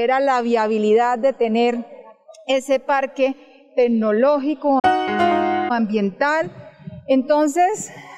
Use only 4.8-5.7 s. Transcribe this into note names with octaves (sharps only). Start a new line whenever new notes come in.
D#4 F#4 F#5
G#3
F4 F5
D#4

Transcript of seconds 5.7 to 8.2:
ambiental. Entonces,